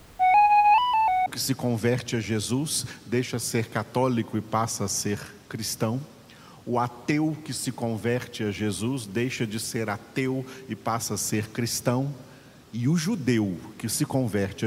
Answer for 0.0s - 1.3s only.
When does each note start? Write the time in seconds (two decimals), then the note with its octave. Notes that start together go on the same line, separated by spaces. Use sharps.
0.19 F#5
0.34 G#5
0.49 G#5
0.64 G#5
0.74 A5
0.78 B5
0.94 A5
1.08 F#5